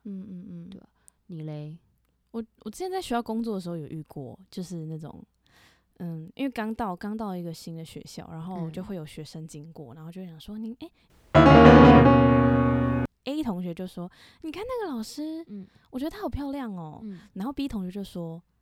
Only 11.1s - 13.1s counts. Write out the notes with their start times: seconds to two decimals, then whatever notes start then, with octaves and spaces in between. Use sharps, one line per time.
11.35 D#2 E4
11.46 C#4
11.50 D#2 A#3
11.64 D#2 B3
11.75 C#4
11.81 C#3 B3
11.91 B3
11.94 B2 A#3
12.05 C#4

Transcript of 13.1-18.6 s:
A 同学就说，你看那个老师，嗯我觉得她好漂亮哦，嗯然后 B 同学就说，